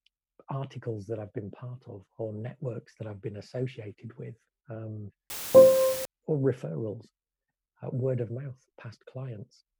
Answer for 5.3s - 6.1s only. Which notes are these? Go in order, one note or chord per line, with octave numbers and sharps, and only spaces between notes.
C5